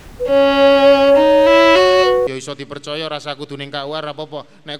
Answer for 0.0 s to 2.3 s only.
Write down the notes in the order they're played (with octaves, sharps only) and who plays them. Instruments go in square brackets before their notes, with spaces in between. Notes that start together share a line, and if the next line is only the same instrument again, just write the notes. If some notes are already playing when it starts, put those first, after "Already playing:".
[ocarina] B4
[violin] C#4 [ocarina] C#5
[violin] D#4
E4
F#4
[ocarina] B4